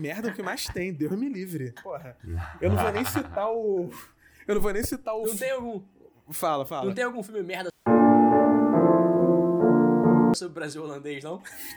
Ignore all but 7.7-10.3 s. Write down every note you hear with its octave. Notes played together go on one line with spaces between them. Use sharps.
A#2 A3 D4
A#2 A3 D4
F3 C4 E4
F3 C4 E4
D3 F3 A#3
D3 F3 A#3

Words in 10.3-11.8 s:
sobre o Brasil holandês, não?